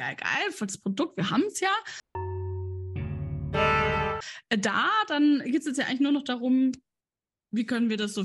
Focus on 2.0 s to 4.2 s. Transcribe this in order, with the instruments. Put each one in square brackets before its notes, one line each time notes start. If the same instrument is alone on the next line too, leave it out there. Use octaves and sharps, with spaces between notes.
[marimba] F#2
[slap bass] D1 A2 C#3
[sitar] G3 G#3 [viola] A4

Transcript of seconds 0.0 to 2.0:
geil, geil, für das Produkt, wir haben es ja.